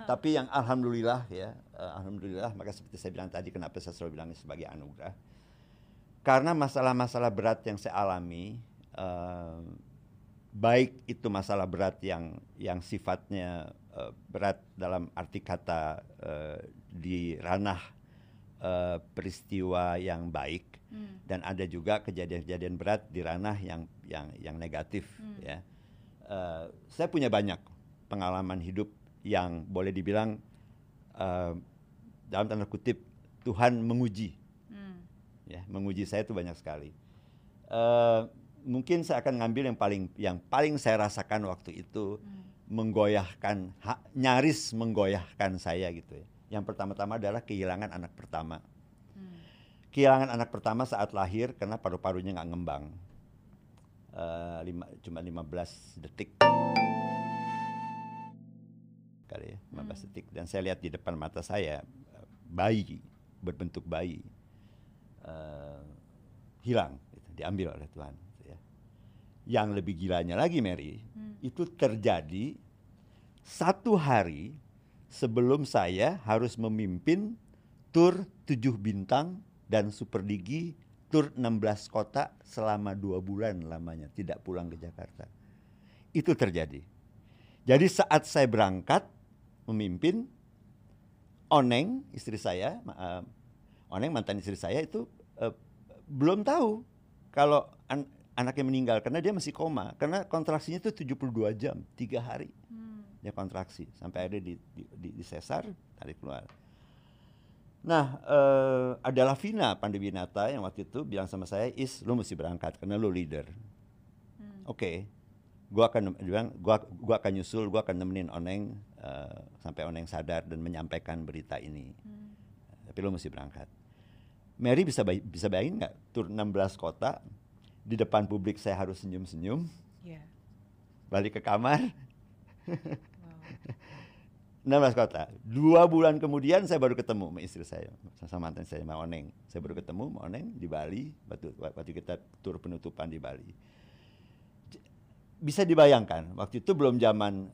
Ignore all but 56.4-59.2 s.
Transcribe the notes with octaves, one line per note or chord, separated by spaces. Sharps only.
A#2 E3 C4 D5 A5 A#5
A3 G5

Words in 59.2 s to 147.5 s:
kali ya, 15 detik. Dan saya lihat di depan mata saya bayi berbentuk bayi eh, hilang, gitu, diambil oleh Tuhan. gitu ya. Yang lebih gilanya lagi Mary, itu terjadi satu hari sebelum saya harus memimpin tur tujuh bintang dan super digi tur 16 kota selama dua bulan lamanya tidak pulang ke Jakarta itu terjadi jadi saat saya berangkat memimpin Oneng istri saya eh, Oneng mantan istri saya itu eh, belum tahu kalau an- anaknya meninggal karena dia masih koma karena kontraksinya itu 72 jam tiga hari Hmm. dia kontraksi sampai akhirnya di, di, di, di sesar tarik keluar. Nah, eh, adalah Vina Pandewinata yang waktu itu bilang sama saya, Is, lu mesti berangkat karena lu leader. Hmm. Oke, gua akan bilang, gua gua akan nyusul, gua akan nemenin Oneng eh, sampai Oneng sadar dan menyampaikan berita ini. Hmm. Tapi lu mesti berangkat. Mary bisa bay- bisa bayangin nggak tur 16 kota di depan publik saya harus senyum-senyum, Iya. balik ke kamar, Wow. 16 kota. Dua bulan kemudian saya baru ketemu sama istri saya, sama mantan saya, sama Oneng. Saya baru ketemu sama Oneng di Bali, waktu, waktu kita tur penutupan di Bali. Bisa dibayangkan, waktu itu belum zaman